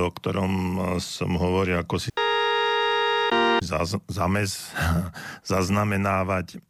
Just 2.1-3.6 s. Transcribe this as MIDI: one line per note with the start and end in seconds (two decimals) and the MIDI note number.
2.17 3.30 68
2.17 3.30 70
2.17 3.30 82
3.32 3.59 58
3.32 3.59 65
3.32 3.59 67
3.32 3.59 70
3.32 3.59 82